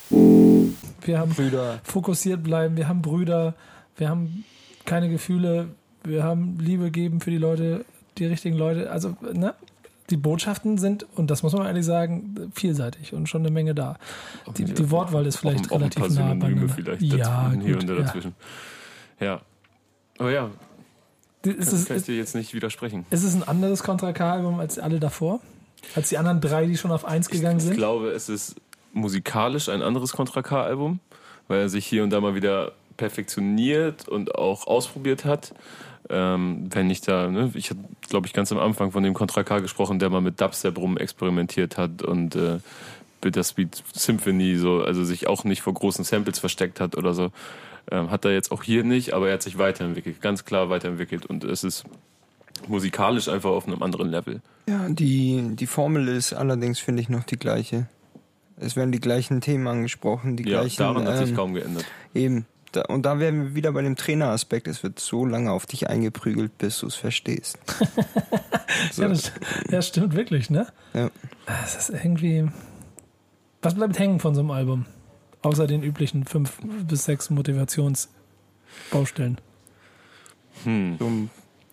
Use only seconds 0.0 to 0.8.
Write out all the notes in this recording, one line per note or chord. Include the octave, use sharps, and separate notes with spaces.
F1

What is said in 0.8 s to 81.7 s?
wir haben Brüder. fokussiert bleiben, wir haben Brüder, wir haben keine Gefühle, wir haben Liebe geben für die Leute, die richtigen Leute, also ne? Die Botschaften sind, und das muss man ehrlich sagen, vielseitig und schon eine Menge da. Die, die Wortwahl ist vielleicht auch, ein- auch relativ ein nah beieinander. vielleicht Ja, dazwischen, hier gut, und da ja. dazwischen. Ja. Aber ja, Ist kann, ich dir jetzt nicht widersprechen. ist es ein anderes Contra K-Album als alle davor? Als die anderen drei, die schon auf eins Ich, gegangen ich sind? glaube, es ist musikalisch ein anderes Contra K-Album, weil er sich hier und da mal wieder perfektioniert und auch ausprobiert hat. Ähm, wenn ich da, ne, ich habe, glaube ich, ganz am Anfang von dem Contra K gesprochen, der mal mit Dubstep rum experimentiert hat und äh, Bittersweet Symphony, so, also sich auch nicht vor großen Samples versteckt hat oder so. Ähm, hat er jetzt auch hier nicht, aber er hat sich weiterentwickelt, ganz klar weiterentwickelt und es ist musikalisch einfach auf einem anderen Level. Ja, die, die Formel ist allerdings, finde ich, noch die gleiche. Es werden die gleichen Themen angesprochen, die Ja, gleichen. daran hat sich ähm, kaum geändert. Eben. Da, und da wären wir wieder bei dem Traineraspekt. Es wird so lange auf dich eingeprügelt, bis du es verstehst. so. Ja, das, ja, stimmt wirklich, ne? Ja. Das ist irgendwie. Was bleibt hängen von so einem Album? Außer den üblichen fünf bis sechs Motivationsbaustellen. Hm.